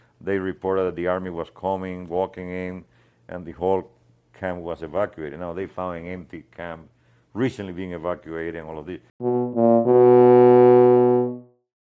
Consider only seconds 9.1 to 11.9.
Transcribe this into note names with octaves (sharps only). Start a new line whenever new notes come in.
B2
A#2
B2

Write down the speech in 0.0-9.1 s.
They reported that the army was coming, walking in, and the whole camp was evacuated. Now they found an empty camp recently being evacuated and all of this.